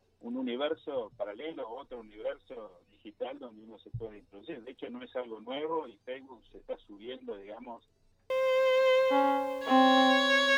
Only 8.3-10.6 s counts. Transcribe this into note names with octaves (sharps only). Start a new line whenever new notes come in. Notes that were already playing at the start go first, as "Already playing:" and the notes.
Already playing: C5
C#4
C4 C#5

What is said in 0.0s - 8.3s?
un universo paralelo, otro universo digital donde uno se puede introducir. De hecho, no es algo nuevo y Facebook se está subiendo, digamos,